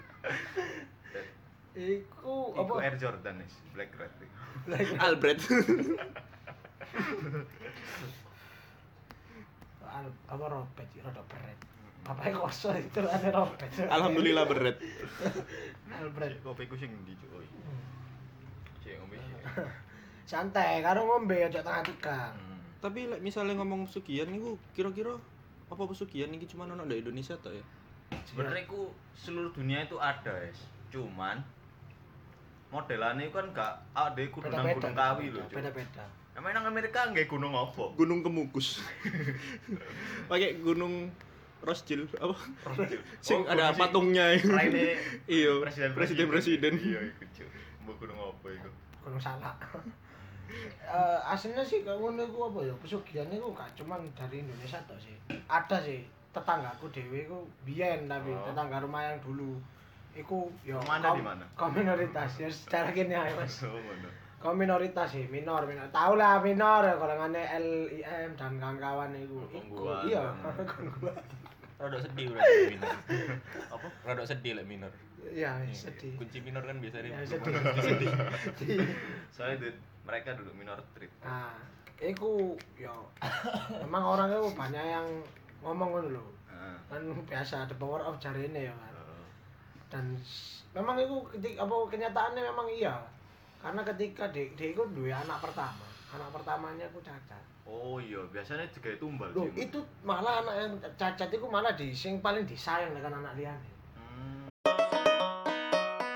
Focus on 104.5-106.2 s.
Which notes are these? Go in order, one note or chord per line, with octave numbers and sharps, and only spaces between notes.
F#3 D#5
E5
B3 D#4 D#5
D#5
F#3
B3 D#4
F#3 D#5
B3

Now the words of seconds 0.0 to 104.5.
Iku Iku apa? Air Jordan es Black Red Albert. Al, apa Robert, ya, Rodok Beret. Bapaknya kosong itu ada Robert. Alhamdulillah Beret. Albert. kopi ku sing ndi Cuk oi Cek ngombe sih. Santai, karo ngombe aja tengah tiga. Hmm. Tapi like, misalnya ngomong pesugihan niku kira-kira apa pesugihan iki cuma ono di Indonesia toh ya? sebenarnya ku seluruh dunia itu ada es cuman modelannya kan gak ada Beda-beda. gunung kawi loh Cuk. Beda-beda. emang nang Amerika nggak gunung apa Gunung Kemukus. Pakai gunung Rosjil apa? Sing Oh, ada gunung patungnya. Raine Iya, presiden presiden-presiden. iya iku Cuk. mbok gunung apa iku Gunung Salak. Eh aslinya sih kalau ngono iku apa ya? Pesugihan iku gak cuman dari Indonesia toh sih. Ada sih tetanggaku dhewe iku biyen tapi Oh. tetangga rumah yang dulu iku ya kaum- di mana? kaum minoritas ya secara gini aja Mas. oh Kaum minoritas sih, minor, minor. Tahu lah minor ya golongannya LIM dan kawan-kawan iku. Iku Gangguan. iya, gangguan. Rada sedih berarti minor. apa? Rada sedih lah minor. Iya, sedih. Kunci minor kan biasanya Ya, sedih. sedih. sedih. soalnya duit mereka dulu minor trip Nah, iku ya memang orang itu banyak yang ngomong ngono lho. Heeh. Kan biasa the power of jarene ya kan. Heeh. Dan memang itu ketik apa kenyataannya memang iya. karena ketika dek dek iku duwe anak pertama anak pertamanya aku cacat Oh iya, biasanya juga tumbal Loh, sih. itu malah anak yang cacat itu malah di sing paling disayang dengan anak liane Hmm.